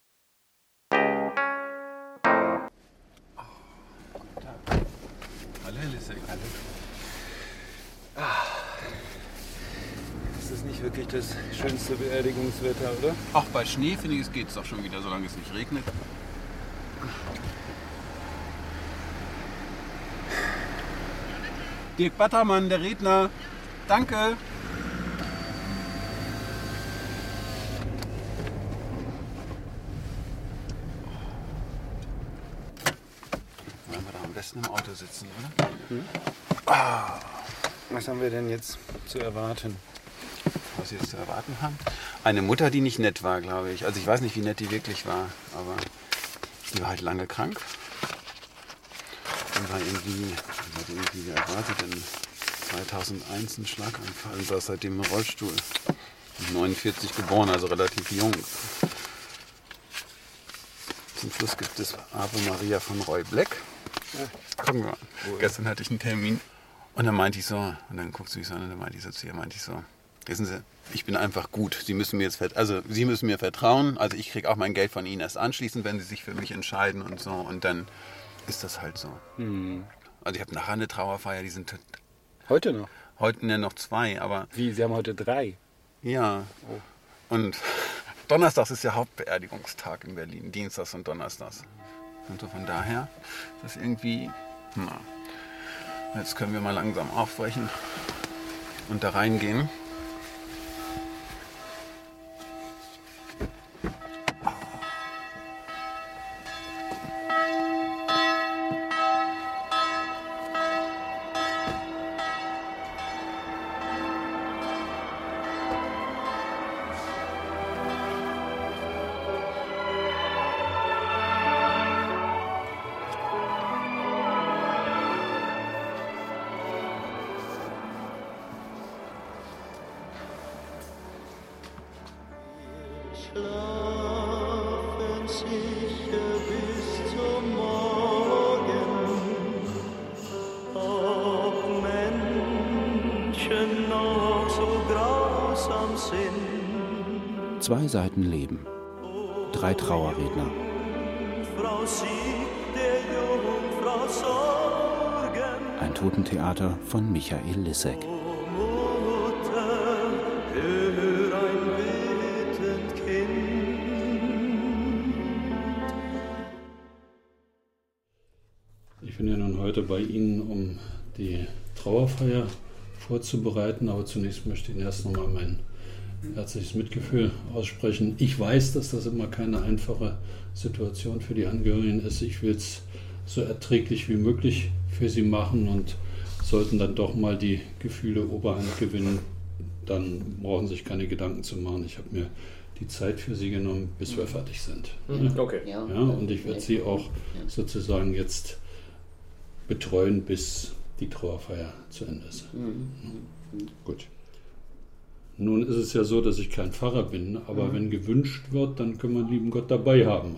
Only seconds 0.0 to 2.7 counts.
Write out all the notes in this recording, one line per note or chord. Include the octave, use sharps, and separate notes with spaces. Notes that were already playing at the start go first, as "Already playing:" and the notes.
C#2 G4 D#5
C#4
F2 A2 A#3 C4 D#4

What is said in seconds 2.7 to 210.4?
Hallo, Herr Lissek. Hallo. Ah. Das ist nicht wirklich das schönste Beerdigungswetter, oder? Auch bei Schnee, finde ich, es geht doch schon wieder, solange es nicht regnet. Dirk Battermann, der Redner. Danke. Wollen wir da am besten im Auto sitzen, oder? Ah. Was haben wir denn jetzt zu erwarten? Was wir jetzt zu erwarten haben? Eine Mutter, die nicht nett war, glaube ich. Also ich weiß nicht, wie nett die wirklich war, aber die war halt lange krank. Und war irgendwie, hatte irgendwie, war sie denn? 2001 einen Schlaganfall und saß seitdem im Rollstuhl. 49 geboren, also relativ jung. Zum Schluss gibt es Ave Maria von Roy Black. Gucken wir mal. Gestern hatte ich einen Termin und dann meinte ich so, und dann guckst du mich so an und dann meinte ich so zu ihr, meinte ich so, wissen Sie, ich bin einfach gut. Sie müssen mir jetzt, also Sie müssen mir vertrauen. Also ich kriege auch mein Geld von Ihnen erst anschließend, wenn Sie sich für mich entscheiden und so. Und dann ist das halt so. Also ich habe nachher eine Trauerfeier, die sind Heute noch. heute ne, noch zwei, aber Wie? Sie haben heute drei. ja. Und Donnerstags ist ja Hauptbeerdigungstag in Berlin, Dienstags und Donnerstags. Und so von daher ist das irgendwie, na, jetzt können wir mal langsam aufbrechen und da reingehen. Michael Lissek. Ich bin ja nun heute bei Ihnen, um die Trauerfeier vorzubereiten, aber zunächst möchte ich Ihnen erst nochmal mein herzliches Mitgefühl aussprechen. Ich weiß, dass das immer keine einfache Situation für die Angehörigen ist. Ich will es so erträglich wie möglich für Sie machen und sollten dann doch mal die Gefühle Oberhand gewinnen, dann brauchen Sie sich keine Gedanken zu machen. Ich habe mir die Zeit für Sie genommen, bis wir fertig sind. Okay. Ja, und ich werde Sie auch sozusagen jetzt betreuen, bis die Trauerfeier zu Ende ist. Gut. Nun ist es ja so, dass ich kein Pfarrer bin, aber wenn gewünscht wird, dann können wir den lieben Gott dabei haben.